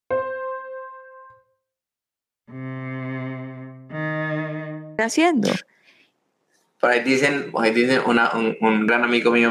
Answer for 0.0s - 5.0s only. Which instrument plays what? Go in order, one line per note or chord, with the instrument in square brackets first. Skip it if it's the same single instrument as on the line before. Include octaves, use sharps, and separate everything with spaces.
[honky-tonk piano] C5
[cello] C3
D#3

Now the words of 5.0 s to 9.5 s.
haciendo? Por ahí dicen, por ahí dicen un, un gran amigo mío